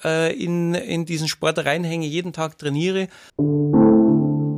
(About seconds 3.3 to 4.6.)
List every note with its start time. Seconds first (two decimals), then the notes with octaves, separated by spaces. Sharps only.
3.39 D3
3.73 A3 C4 E4 A4
4.08 D3